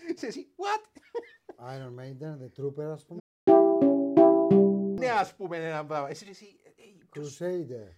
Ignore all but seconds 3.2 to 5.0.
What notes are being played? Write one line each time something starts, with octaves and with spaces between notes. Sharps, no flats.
E4 G4
C#4
E4 G4
G3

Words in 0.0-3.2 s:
σε εσύ, what? Iron Maiden, The Trooper, ας πούμε.